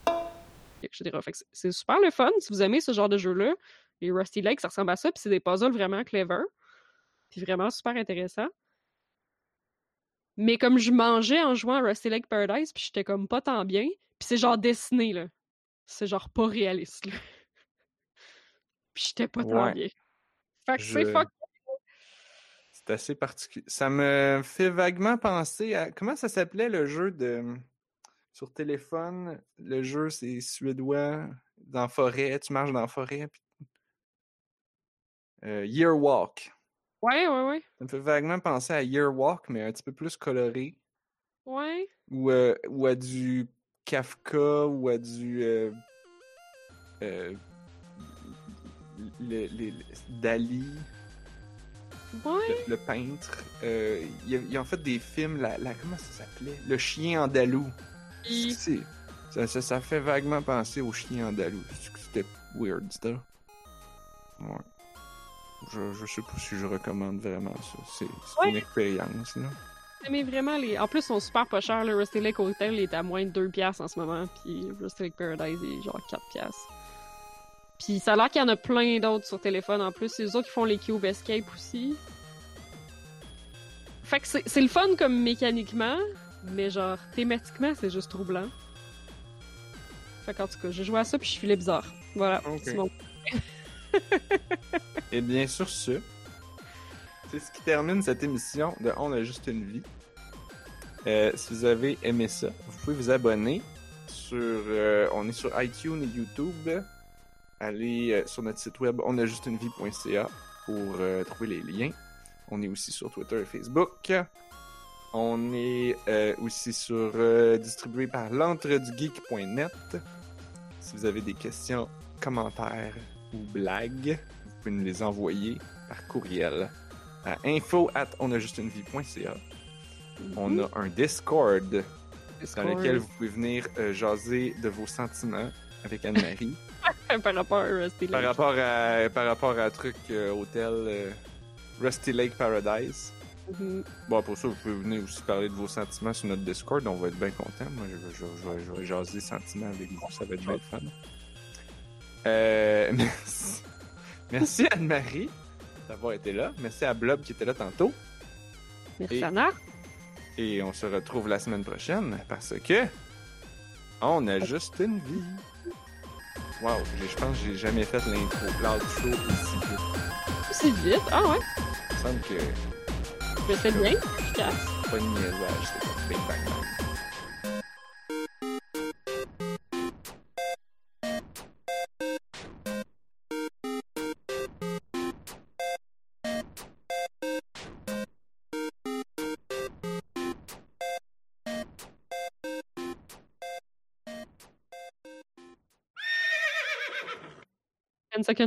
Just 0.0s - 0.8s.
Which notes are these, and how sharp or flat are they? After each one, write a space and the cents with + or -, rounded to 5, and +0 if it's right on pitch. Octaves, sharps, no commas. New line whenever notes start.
E4 +40